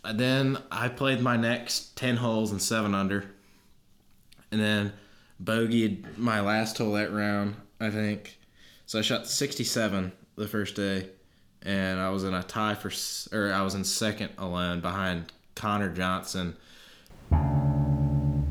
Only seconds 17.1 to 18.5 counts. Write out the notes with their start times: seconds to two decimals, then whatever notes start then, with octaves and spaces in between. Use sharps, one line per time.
17.31 D2 C#3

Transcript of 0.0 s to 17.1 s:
then I played my next 10 holes and seven under. And then bogeyed my last hole that round, I think. So I shot 67 the first day, and I was in a tie for, or I was in second alone behind Connor Johnson,